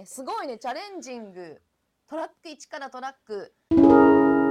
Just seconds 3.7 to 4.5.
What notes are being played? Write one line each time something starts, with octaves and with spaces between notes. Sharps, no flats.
E4
C#4
G#4
A#4